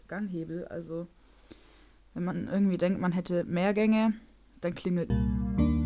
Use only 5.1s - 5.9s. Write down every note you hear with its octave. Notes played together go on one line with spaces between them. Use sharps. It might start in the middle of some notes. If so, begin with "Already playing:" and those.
Already playing: C2 A#2 G3 A#3
D#2 D#3 A#3 D4